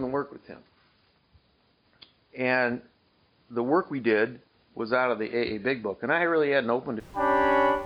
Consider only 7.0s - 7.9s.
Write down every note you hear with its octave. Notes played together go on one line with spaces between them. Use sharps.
C#4 D4 G4 G5 B5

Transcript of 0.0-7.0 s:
the work with him, and the work we did was out of the AA Big Book, and I really hadn't opened